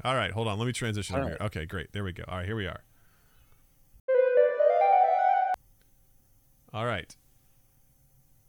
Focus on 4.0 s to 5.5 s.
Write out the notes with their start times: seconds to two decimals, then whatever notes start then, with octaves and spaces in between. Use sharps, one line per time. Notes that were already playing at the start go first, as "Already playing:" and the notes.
4.08 C5
4.15 B4
4.37 D5
4.59 D#5
4.70 F5
4.81 G5
4.92 F#5
5.04 E5
5.19 F#5
5.29 G5
5.34 F#5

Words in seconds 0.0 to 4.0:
All right. Hold on. Let me transition All over right. here. Okay. Great. There we go. All right. Here we are.